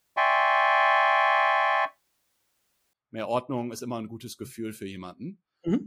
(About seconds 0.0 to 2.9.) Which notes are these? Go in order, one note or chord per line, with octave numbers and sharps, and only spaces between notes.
D5 E5 G5 G#5 C6 C#6